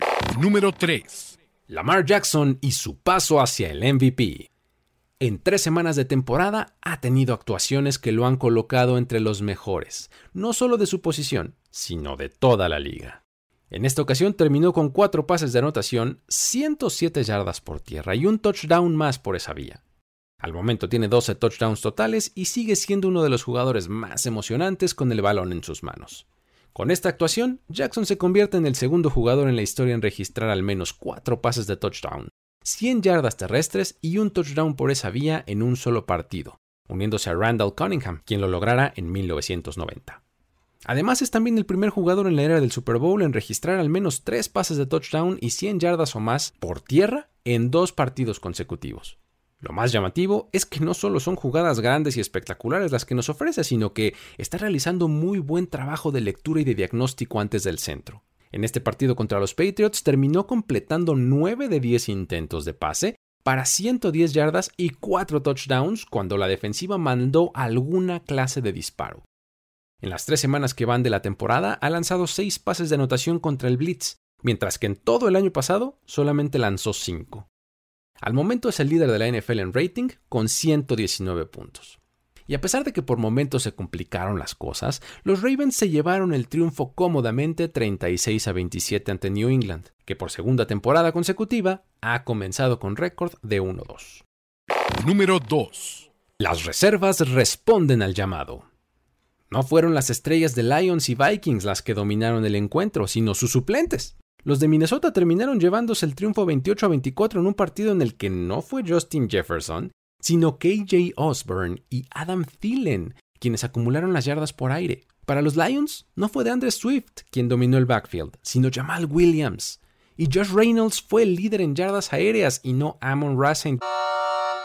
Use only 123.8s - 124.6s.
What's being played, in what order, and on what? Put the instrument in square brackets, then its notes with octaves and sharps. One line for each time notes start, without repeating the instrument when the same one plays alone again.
[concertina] F#4 D5 A#5 E6 F6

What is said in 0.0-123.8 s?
Número 3. Lamar Jackson y su paso hacia el MVP. En tres semanas de temporada ha tenido actuaciones que lo han colocado entre los mejores, no solo de su posición, sino de toda la liga. En esta ocasión terminó con cuatro pases de anotación, 107 yardas por tierra y un touchdown más por esa vía. Al momento tiene 12 touchdowns totales y sigue siendo uno de los jugadores más emocionantes con el balón en sus manos. Con esta actuación, Jackson se convierte en el segundo jugador en la historia en registrar al menos 4 pases de touchdown, 100 yardas terrestres y un touchdown por esa vía en un solo partido, uniéndose a Randall Cunningham, quien lo lograra en 1990. Además es también el primer jugador en la era del Super Bowl en registrar al menos 3 pases de touchdown y 100 yardas o más por tierra en dos partidos consecutivos. Lo más llamativo es que no solo son jugadas grandes y espectaculares las que nos ofrece, sino que está realizando muy buen trabajo de lectura y de diagnóstico antes del centro. En este partido contra los Patriots terminó completando 9 de 10 intentos de pase para 110 yardas y 4 touchdowns cuando la defensiva mandó alguna clase de disparo. En las tres semanas que van de la temporada ha lanzado 6 pases de anotación contra el Blitz, mientras que en todo el año pasado solamente lanzó 5. Al momento es el líder de la NFL en rating con 119 puntos. Y a pesar de que por momentos se complicaron las cosas, los Ravens se llevaron el triunfo cómodamente 36 a 27 ante New England, que por segunda temporada consecutiva ha comenzado con récord de 1-2. Número 2. Las reservas responden al llamado. No fueron las estrellas de Lions y Vikings las que dominaron el encuentro, sino sus suplentes. Los de Minnesota terminaron llevándose el triunfo 28 a 24 en un partido en el que no fue Justin Jefferson, sino KJ Osborne y Adam Thielen quienes acumularon las yardas por aire. Para los Lions, no fue de Andrew Swift quien dominó el backfield, sino Jamal Williams. Y Josh Reynolds fue el líder en yardas aéreas y no Amon Ra St.